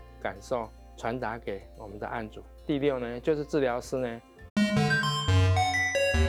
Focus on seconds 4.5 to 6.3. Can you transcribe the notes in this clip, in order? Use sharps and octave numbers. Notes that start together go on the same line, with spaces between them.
G#3
D3
G6
C6
F#2
F#5
B6
C#5
D#2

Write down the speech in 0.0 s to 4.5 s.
感受传达给我们的案主。第六呢，就是治疗师呢，